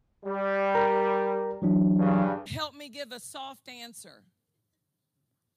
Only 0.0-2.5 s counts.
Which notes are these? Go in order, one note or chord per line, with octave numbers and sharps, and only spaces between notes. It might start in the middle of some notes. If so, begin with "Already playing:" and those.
G3
A#4 A#5
E3 F#3 D4
G2 C#3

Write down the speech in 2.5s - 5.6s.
help me give a soft answer.